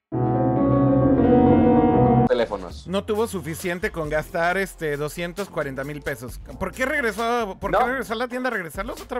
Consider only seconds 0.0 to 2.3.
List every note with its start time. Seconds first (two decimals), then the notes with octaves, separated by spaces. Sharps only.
0.12 C#2 B2 E4
0.34 C4
0.56 C2 B2 C#4
0.72 C#4
0.87 C4
1.01 F1 E2 C#3 E3 C4
1.18 A#3
1.24 B3
1.46 G1 G2 D#3 A#3
1.61 B3
1.76 A#3
1.91 C2 B2 B3
2.06 A#3